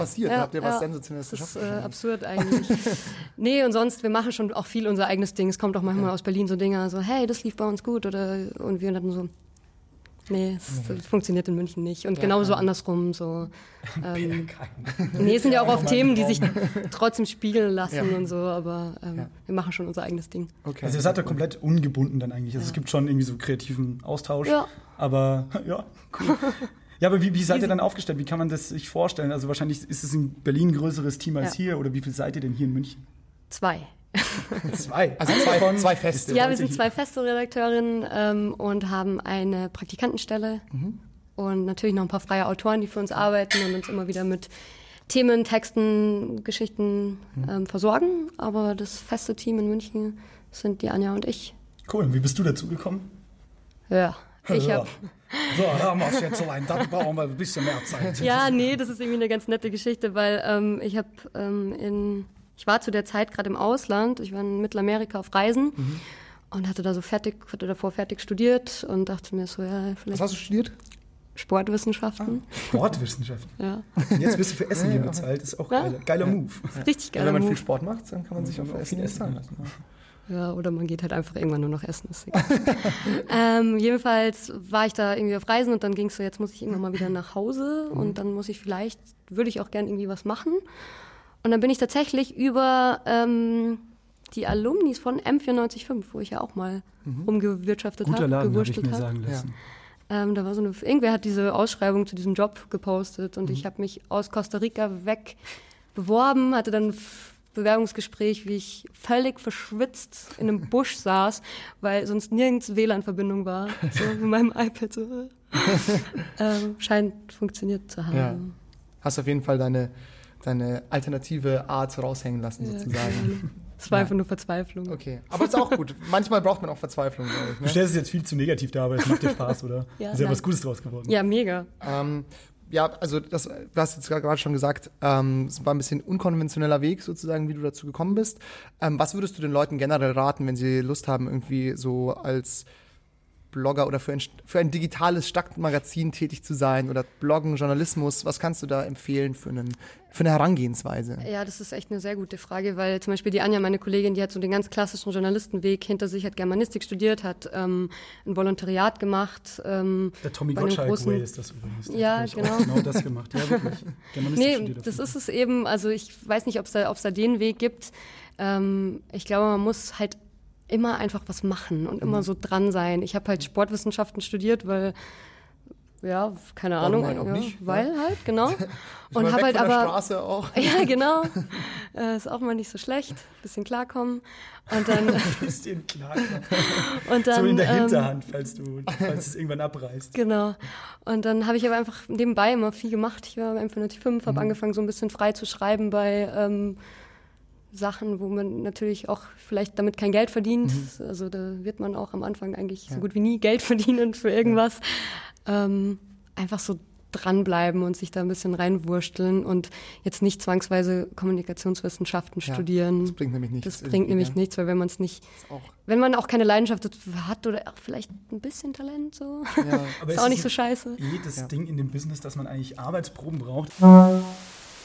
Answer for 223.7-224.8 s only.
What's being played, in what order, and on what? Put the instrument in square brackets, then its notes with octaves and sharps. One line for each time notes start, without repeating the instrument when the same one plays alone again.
[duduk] F#3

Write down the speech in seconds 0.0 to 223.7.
passiert. da habt ihr was Sensationelles Das ist geschafft. äh, absurd eigentlich. nee, und sonst, wir machen schon auch viel unser eigenes Ding. Es kommt auch manchmal aus Berlin so Dinge, so, hey, das lief bei uns gut oder und wir dann so, nee, es, das funktioniert in München nicht. Und genauso andersrum so. Ähm, nee, es sind ja auch oft Themen, die sich trotzdem spiegeln lassen Ja. und so, aber ähm, Ja. wir machen schon unser eigenes Ding. okay. Also ihr seid da komplett ungebunden dann eigentlich. Also es gibt schon irgendwie so kreativen Austausch. Ja. Aber ja, cool. Ja, aber wie, wie seid ihr dann aufgestellt? Wie kann man das sich vorstellen? Also wahrscheinlich ist es in Berlin ein größeres Team als Ja. hier oder wie viel seid ihr denn hier in München? Zwei. Zwei. also zwei, zwei Feste. Ja, wir sind zwei feste Redakteurinnen ähm, und haben eine Praktikantenstelle Mhm. und natürlich noch ein paar freie Autoren, die für uns arbeiten und uns immer wieder mit Themen, Texten, Geschichten Mhm. ähm, versorgen. Aber das feste Team in München sind die Anja und ich. Cool. Und wie bist du dazu gekommen? Ja, ich Ja. habe So, hören wir es jetzt allein. Da brauchen wir ein bisschen mehr Zeit. Ja, nee, das ist irgendwie eine ganz nette Geschichte, weil ähm, ich habe ähm, in, ich war zu der Zeit gerade im Ausland, ich war in Mittelamerika auf Reisen Mhm. und hatte da so fertig, hatte davor fertig studiert und dachte mir so, ja, Was vielleicht hast du studiert? Sportwissenschaften. Sportwissenschaften. Ja, Und jetzt wirst du für Essen hier bezahlt. Das ist auch Ja. geiler, geiler Move. richtig Ja, geil. wenn man viel Sport macht, dann kann man sich auch für Auf Essen viel Essen bezahlen lassen. lassen. Ja, oder man geht halt einfach irgendwann nur noch essen. Ist egal. ähm, jedenfalls war ich da irgendwie auf Reisen und dann ging es so, jetzt muss ich irgendwann mal wieder nach Hause und dann muss ich vielleicht, würde ich auch gern irgendwie was machen. Und dann bin ich tatsächlich über ähm, die Alumnis von M945, wo ich ja auch mal rumgewirtschaftet Guter habe, gewurschtelt habe. sagen lassen. Ähm, da war so eine, irgendwer hat diese Ausschreibung zu diesem Job gepostet und ich habe mich aus Costa Rica weg beworben, hatte dann ein Bewerbungsgespräch, wie ich völlig verschwitzt in einem Busch saß, weil sonst nirgends WLAN-Verbindung war. So mit meinem iPad so. äh. ähm, scheint funktioniert zu haben. Ja. Hast auf jeden Fall deine, deine alternative Art raushängen lassen, Ja, sozusagen. Es war einfach nur Verzweiflung. Okay, aber ist auch gut. Manchmal braucht man auch Verzweiflung, glaube ich. Du Ne? stellst es jetzt viel zu negativ dar, aber es macht dir Spaß, oder? Ja, ist ja was Gutes draus geworden. Ja, mega. Ähm, ja, also das, du hast jetzt gerade schon gesagt, ähm, es war ein bisschen unkonventioneller Weg sozusagen, wie du dazu gekommen bist. Ähm, was würdest du den Leuten generell raten, wenn sie Lust haben, irgendwie so als Blogger oder für ein, für ein digitales Stadtmagazin tätig zu sein oder Bloggen, Journalismus? Was kannst du da empfehlen für, einen, für eine Herangehensweise? Ja, das ist echt eine sehr gute Frage, weil zum Beispiel die Anja, meine Kollegin, die hat so den ganz klassischen Journalistenweg hinter sich, hat Germanistik studiert, hat ähm, ein Volontariat gemacht. Ähm, Der Tommy bei einem Gottschalk großen- Way ist das übrigens. Ja, genau. Auch genau das gemacht. Ja, wirklich. Germanistik Nee, das ist es eben. Also ich weiß nicht, ob es da, ob's da den Weg gibt. Ähm, ich glaube, man muss halt immer einfach was machen und Mhm. immer so dran sein. Ich habe halt Sportwissenschaften studiert, weil ja, keine Warum Ahnung, halt ja, nicht, weil halt genau. Und habe halt von der aber Straße auch. ja genau, äh, ist auch mal nicht so schlecht, bisschen klarkommen und dann. Bisschen klar. und dann so in der ähm, Hinterhand, falls du, falls es irgendwann abreißt. Genau. Und dann habe ich aber einfach nebenbei immer viel gemacht. Ich war beim M405, habe angefangen, so ein bisschen frei zu schreiben bei ähm, Sachen, wo man natürlich auch vielleicht damit kein Geld verdient. Also da wird man auch am Anfang eigentlich so gut wie nie Geld verdienen für irgendwas. Ähm, einfach so dranbleiben und sich da ein bisschen reinwursteln und jetzt nicht zwangsweise Kommunikationswissenschaften Ja, studieren. das bringt nämlich nichts Das bringt nämlich ja. nichts, weil wenn man es nicht, auch- wenn man auch keine Leidenschaft hat oder auch vielleicht ein bisschen Talent so, Ja. Aber ist es auch nicht so scheiße. jedes Ding in dem Business, dass man eigentlich Arbeitsproben braucht.